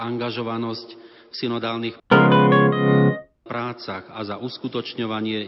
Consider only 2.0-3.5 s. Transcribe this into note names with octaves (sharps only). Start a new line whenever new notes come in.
C#3 F3 G#3 B3 A#4
B4
C#5
D#5